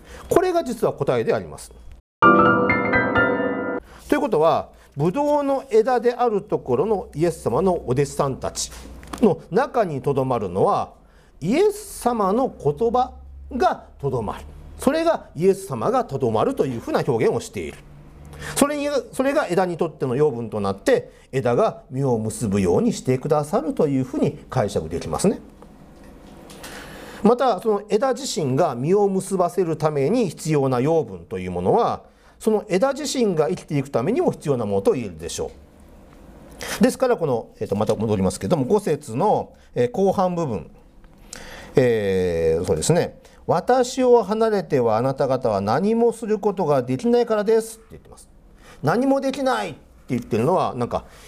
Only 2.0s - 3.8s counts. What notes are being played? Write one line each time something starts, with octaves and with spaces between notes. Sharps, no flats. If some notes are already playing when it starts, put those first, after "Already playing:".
E3 G3 B3 F4 D6 F6
E6
D6 F6
A6 C7
C7
G6 B6
F6 A6